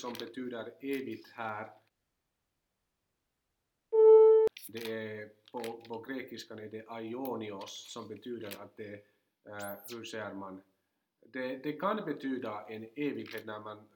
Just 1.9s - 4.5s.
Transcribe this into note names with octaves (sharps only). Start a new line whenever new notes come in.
A4